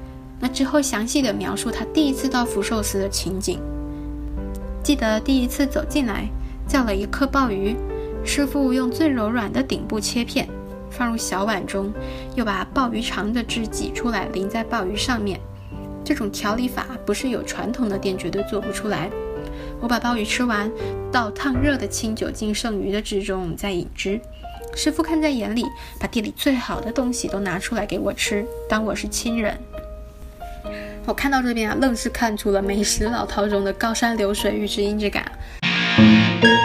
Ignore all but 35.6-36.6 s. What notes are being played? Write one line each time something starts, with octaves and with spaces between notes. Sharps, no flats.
F3 A#3
A2
A#2 A#5 G#6